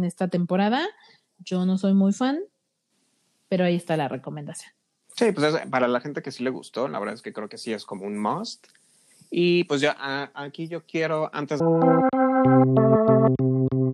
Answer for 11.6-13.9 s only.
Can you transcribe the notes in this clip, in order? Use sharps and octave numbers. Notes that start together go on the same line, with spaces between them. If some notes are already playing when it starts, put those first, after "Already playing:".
Already playing: E3
C4
C4
C3
A3
C3
C3
C3